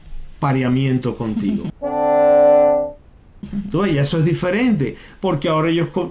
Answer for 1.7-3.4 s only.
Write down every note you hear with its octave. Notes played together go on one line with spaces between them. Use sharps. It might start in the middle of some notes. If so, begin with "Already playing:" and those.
D3 C4 D4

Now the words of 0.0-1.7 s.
pareamiento contigo.